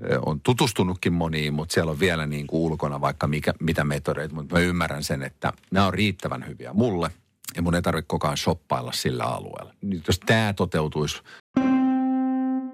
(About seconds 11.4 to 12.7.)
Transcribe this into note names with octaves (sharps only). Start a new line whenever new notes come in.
C4